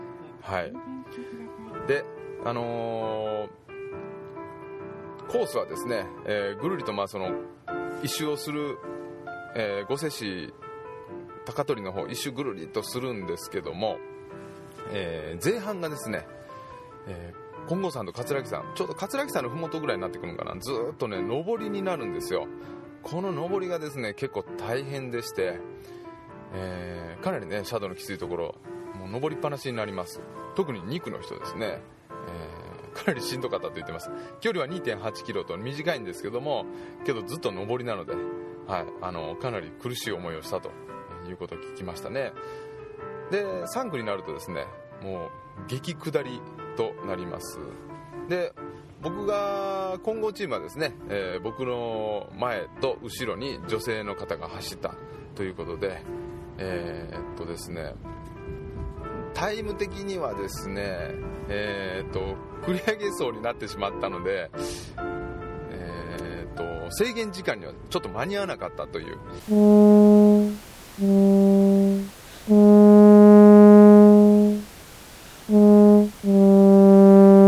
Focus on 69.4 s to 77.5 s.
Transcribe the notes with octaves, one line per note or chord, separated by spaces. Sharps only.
G#3
G3
G#3
G#3
G3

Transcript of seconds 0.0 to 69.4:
はい。であのーコースはですね、えーぐるりとまあその一周をする、えー御所市高取の方一周ぐるりとするんですけども、えー前半がですね、えー金剛山と葛城山ちょうど葛城山の麓ぐらいになってくるのかな。ずっとね上りになるんですよ。この上りがですね結構大変でして、えーかなりねシャドウのきついところもう上りっぱなしになります。特に2区の人ですね、えーかなりしんどかったと言ってます。距離は2 8キロと短いんですけども けどずっと上りなので、はい、あのかなり苦しい思いをしたということを聞きましたね。で3区になるとですね もう激下りとなります。で僕が混合チームはですね、えー僕の前と後ろに女性の方が走ったということでえーっとですねタイム的にはですねえーっと繰り上げ走になってしまったので制限時間にはちょっと間に合わなかったという、